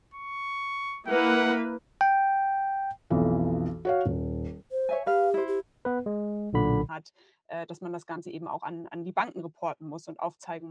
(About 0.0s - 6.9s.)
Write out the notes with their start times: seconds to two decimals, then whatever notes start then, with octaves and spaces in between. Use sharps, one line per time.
0.14 C#6
1.07 A#3 E4 B4 F#5
2.01 G5
3.10 B1 F2 E3
3.85 F#4 C#5 F5
4.06 D#1
4.71 C5
4.89 C#5 E5 G#5
5.06 G4 B4 F5
5.34 E4 C5
5.48 G4
5.85 B3 B4
6.06 G#3
6.53 B1 A#2 D3 B5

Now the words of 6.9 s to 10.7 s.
hat, äh, dass man das Ganze eben auch an, an die Banken reporten muss und aufzeigen